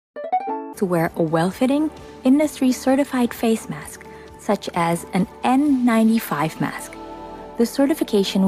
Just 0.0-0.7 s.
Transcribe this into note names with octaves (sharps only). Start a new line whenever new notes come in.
D5
E5
F#5
G5
C#4 E4 A4 A5